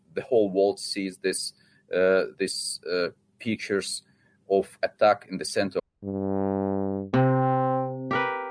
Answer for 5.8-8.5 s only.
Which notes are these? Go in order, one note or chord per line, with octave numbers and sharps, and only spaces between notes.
G2
C3 C4
G4 A#4 B4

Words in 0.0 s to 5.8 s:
the whole world sees this uh, these uh, pictures of attack in the center